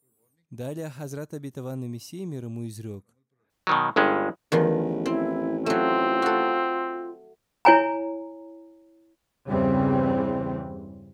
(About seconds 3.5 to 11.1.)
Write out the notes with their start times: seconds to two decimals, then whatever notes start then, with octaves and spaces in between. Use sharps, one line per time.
3.67 B2 D#3 F#3
3.96 G1 G2 G#3 C#4
4.52 A1 E2 D#3 F3
5.06 C4 E4
5.66 F#3 A3 C4 F4
6.22 F#4 A4
7.65 E4 C#5 G#5 A#5
9.47 E2 G2 C#3 E3 G3 C4